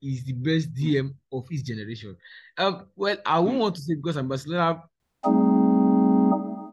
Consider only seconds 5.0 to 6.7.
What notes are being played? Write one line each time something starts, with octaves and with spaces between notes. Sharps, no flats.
G3 A3 C4 D#4 G#4